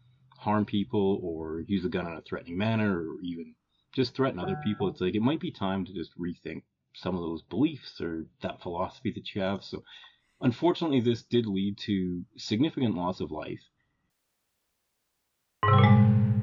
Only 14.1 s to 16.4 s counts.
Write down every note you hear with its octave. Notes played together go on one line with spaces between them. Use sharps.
G#2
C3
G3
A#2
G#3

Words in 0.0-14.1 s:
harm people or use a gun in a threatening manner or even just threaten other people, it's like it might be time to just rethink some of those beliefs or that philosophy that you have. So Unfortunately, this did lead to significant loss of life